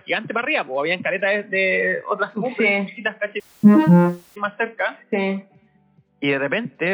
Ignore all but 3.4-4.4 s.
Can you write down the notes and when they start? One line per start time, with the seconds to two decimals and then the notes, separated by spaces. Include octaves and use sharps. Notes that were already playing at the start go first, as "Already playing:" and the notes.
3.63 G#3
3.75 D#4
3.87 F3